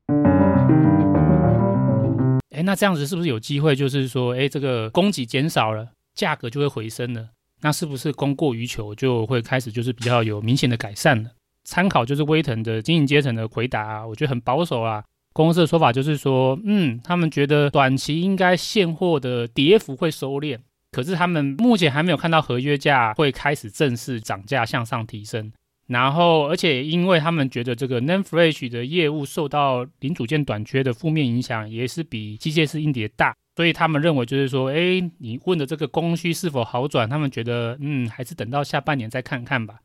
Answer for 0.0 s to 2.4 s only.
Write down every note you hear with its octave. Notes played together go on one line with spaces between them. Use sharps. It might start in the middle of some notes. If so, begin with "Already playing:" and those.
D3
F#2
G3
C3
D#3
G2
D3
D#2
F#3
A#2
G3
C3
A2
A1
C3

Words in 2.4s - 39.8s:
哎，那这样子是不是有机会，就是说，哎，这个供给减少了，价格就会回升了？那是不是供过于求就会开始就是比较有明显的改善了？参考就是威腾的经营阶层的回答啊，我觉得很保守啊。公司的说法就是说，嗯，他们觉得短期应该现货的跌幅会收敛，可是他们目前还没有看到合约价会开始正式涨价向上提升。然后，而且因为他们觉得这个 NAND Flash 的业务受到零组件短缺的负面影响，也是比机械式硬碟大，所以他们认为就是说，哎，你问的这个供需是否好转，他们觉得，嗯，还是等到下半年再看看吧。